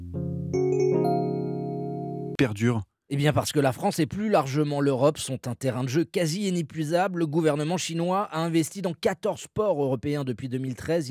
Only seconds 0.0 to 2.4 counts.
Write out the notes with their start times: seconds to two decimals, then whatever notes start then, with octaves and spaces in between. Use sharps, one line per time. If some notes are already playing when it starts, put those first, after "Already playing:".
Already playing: F2
0.14 C#3 F3
0.54 C#3 F#4
0.72 G#4
0.80 F#4
0.92 F3 B3 D#4 G#4
1.04 F5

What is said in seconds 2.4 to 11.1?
perdure? Eh bien parce que la France et plus largement l'Europe sont un terrain de jeu quasi inépuisable. Le gouvernement chinois a investi dans 14 ports européens depuis 2013.